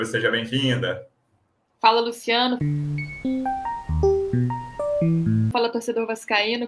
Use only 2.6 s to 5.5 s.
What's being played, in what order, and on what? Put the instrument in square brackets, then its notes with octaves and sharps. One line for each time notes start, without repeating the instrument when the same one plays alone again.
[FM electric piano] D3
C#7
C4
G5
A#5
D#2
G4
B2
A#5
D5
E3
A2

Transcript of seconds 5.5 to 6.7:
Fala, torcedor vascaíno.